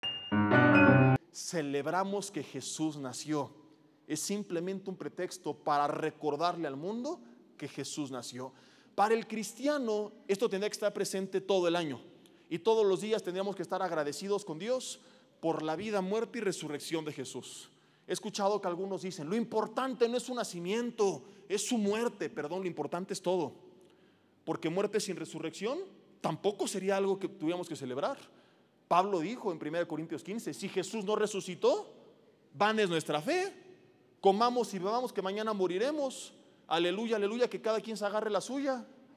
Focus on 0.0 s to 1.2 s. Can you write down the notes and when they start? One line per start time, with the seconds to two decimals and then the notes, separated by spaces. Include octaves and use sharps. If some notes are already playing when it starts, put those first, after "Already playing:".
0.03 F7
0.32 G#2
0.51 B2 B3 D4 D6 F#6
0.71 G2 C#4 F6 F#6 D#7
0.87 C3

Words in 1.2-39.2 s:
celebramos que Jesús nació. Es simplemente un pretexto para recordarle al mundo que Jesús nació. Para el cristiano esto tendría que estar presente todo el año. Y todos los días tendríamos que estar agradecidos con Dios por la vida, muerte y resurrección de Jesús. He escuchado que algunos dicen, lo importante no es su nacimiento, es su muerte. Perdón, lo importante es todo. Porque muerte sin resurrección tampoco sería algo que tuviéramos que celebrar. Pablo dijo en 1 Corintios 15, si Jesús no resucitó, van es nuestra fe. Comamos y bebamos que mañana moriremos. Aleluya, aleluya, que cada quien se agarre la suya